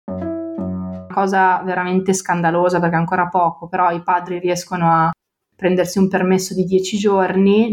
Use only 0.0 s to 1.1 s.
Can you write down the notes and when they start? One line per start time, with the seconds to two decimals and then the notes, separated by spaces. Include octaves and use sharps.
0.08 F#2
0.21 E4
0.58 F#2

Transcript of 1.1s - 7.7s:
cosa veramente scandalosa perché ancora poco, però i padri riescono a prendersi un permesso di 10 giorni